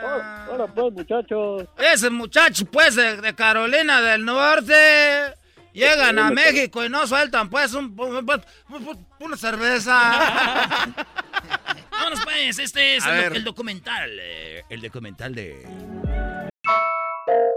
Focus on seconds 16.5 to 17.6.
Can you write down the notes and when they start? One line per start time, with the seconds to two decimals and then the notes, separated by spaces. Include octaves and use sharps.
16.64 E5 B5 C#6 E6 C#7 E7
17.27 A#4 C5 E5 F5